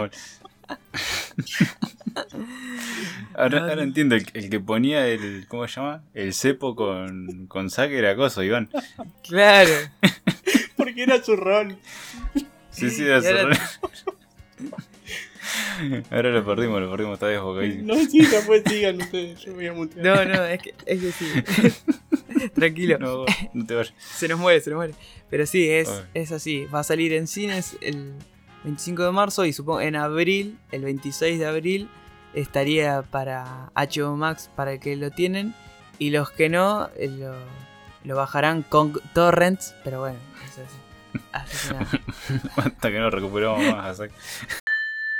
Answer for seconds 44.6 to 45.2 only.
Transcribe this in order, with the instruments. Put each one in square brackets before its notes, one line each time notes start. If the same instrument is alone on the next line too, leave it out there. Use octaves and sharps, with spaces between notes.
[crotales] A6